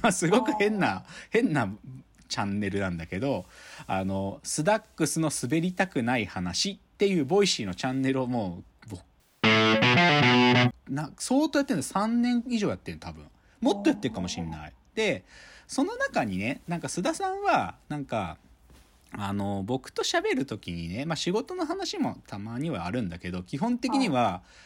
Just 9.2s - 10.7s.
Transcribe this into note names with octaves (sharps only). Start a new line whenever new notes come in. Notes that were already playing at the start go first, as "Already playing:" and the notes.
A2
B2
F3
D3
B2
B2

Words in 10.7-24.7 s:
な相当やってるんだ3年以上やってる多分。もっとやってるかもしんない。で、その中にね、なんか須田さんは、なんか、あの、僕と喋るときにね、まあ仕事の話もたまにはあるんだけど、基本的には、